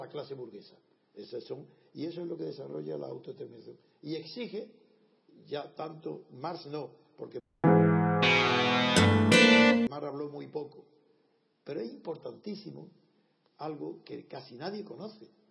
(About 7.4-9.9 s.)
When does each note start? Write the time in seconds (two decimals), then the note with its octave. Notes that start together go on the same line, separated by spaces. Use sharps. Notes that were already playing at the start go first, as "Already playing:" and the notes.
7.64 G#2 E3
8.23 B2
8.96 G2 A3
9.32 A#3 D4 B4 C5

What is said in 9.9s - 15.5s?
Marx habló muy poco, pero es importantísimo algo que casi nadie conoce,